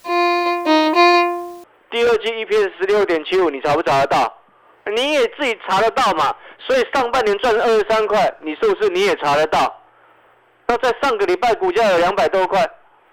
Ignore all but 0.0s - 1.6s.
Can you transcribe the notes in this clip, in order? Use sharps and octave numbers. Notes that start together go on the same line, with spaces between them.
F4
D#4
F4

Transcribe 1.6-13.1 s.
第二季 EPS 十六点七五，你查不查得到？你也自己查得到嘛。所以上半年赚二十三块，你是不是你也查得到？那在上个礼拜股价有两百多块，